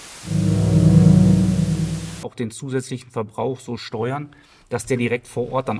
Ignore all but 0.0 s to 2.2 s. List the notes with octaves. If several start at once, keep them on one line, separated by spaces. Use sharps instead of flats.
C2 G#2 D#3 E3 F#3